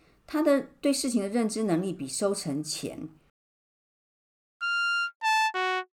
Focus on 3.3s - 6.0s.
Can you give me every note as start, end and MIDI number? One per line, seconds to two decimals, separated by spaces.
4.62 5.06 89
5.23 5.47 81
5.54 5.80 66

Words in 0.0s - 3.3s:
他的对事情的认知能力比收成前